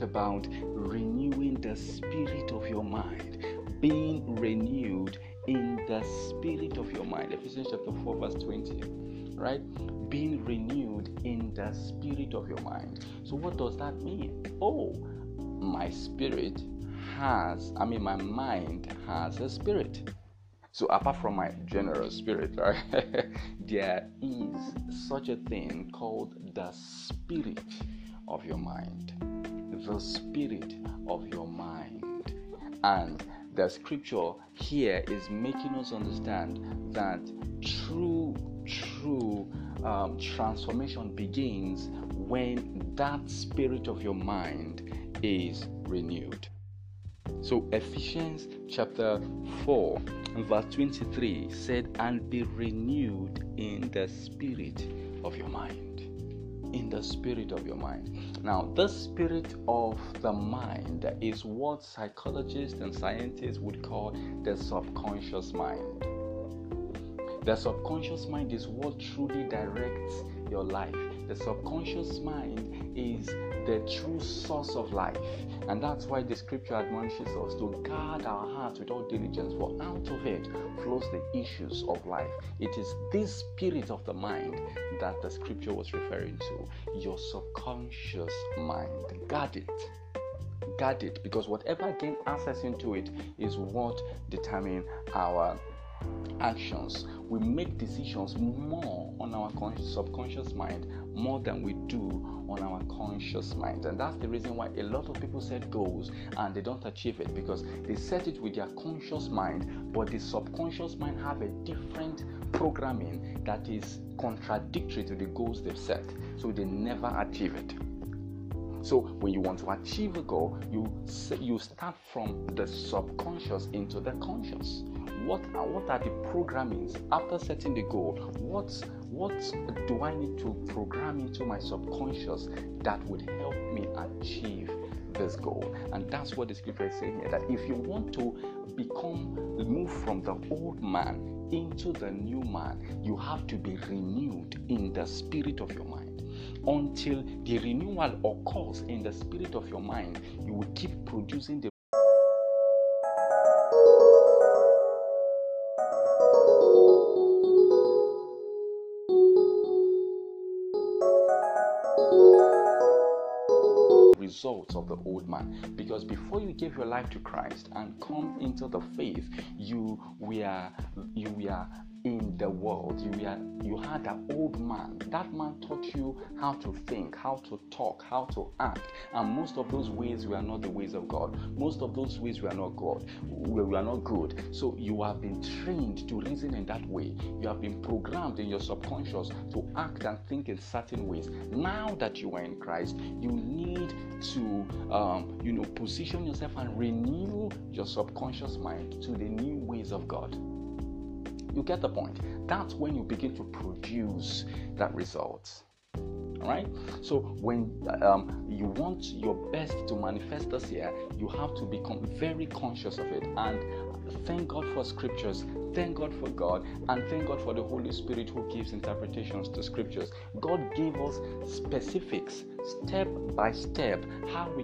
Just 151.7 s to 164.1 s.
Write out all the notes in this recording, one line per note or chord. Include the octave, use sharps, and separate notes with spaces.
C#5 E5
E5 G#5
E5 G#5
D#5 F#5
D#5 F#5
E5 G#5
A#4 C#5
G#4 B4
A#4 C#5
B4 D#5
C#5 E5
D#5 F#5
C#5 E5
D#5 F#5
C#5 E5
C#5 E5
B4 D#5
A#4 C#5
G#4 B4
F#4 A#4
F#4
G#4
F#4
F#4
G#4
G#4 B4
G#4
F#4
G#4
F#4
G#4
C#5 E5
D#5 F#5
E5 G#5
D#5 F#5
C#5 E5
G#4
F#4
A#4
G#4
G#5
D#5 F#5
E5 G#5
D#5 F#5
B4 D#5
G#4 B4
G#4 B4
G#4 B4
F#4 A#4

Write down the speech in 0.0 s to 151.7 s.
about renewing the spirit of your mind being renewed in the spirit of your mind. Ephesians chapter 4 verse 20 right? Being renewed in the spirit of your mind. So what does that mean? Oh my spirit has i mean my mind has a spirit so apart from my general spirit, right, there is such a thing called the spirit of your mind. The spirit of your mind. And the scripture here is making us understand that true, true um, transformation begins when that spirit of your mind is renewed. So, Ephesians chapter 4 verse 23 said, And be renewed in the spirit of your mind. In the spirit of your mind. Now, the spirit of the mind is what psychologists and scientists would call the subconscious mind. The subconscious mind is what truly directs your life. The subconscious mind is the true source of life. And that's why the scripture admonishes us to guard our hearts with all diligence, for out of it flows the issues of life. It is this spirit of the mind that the scripture was referring to, your subconscious mind. Guard it guard it because whatever gain access into it is what determine our actions we make decisions more on our subconscious mind more than we do on our conscious mind. And that's the reason why a lot of people set goals and they don't achieve it because they set it with their conscious mind but the subconscious mind have a different programming that is contradictory to the goals they've set. So they never achieve it. So when you want to achieve a goal, you you start from the subconscious into the conscious. What are what are the programmings after setting the goal? What what do I need to program into my subconscious that would help me achieve this goal? And that's what the scripture is saying here. That if you want to become move from the old man into the new man, you have to be renewed in the spirit of your mind until the renewal occurs in the spirit of your mind, you will keep producing the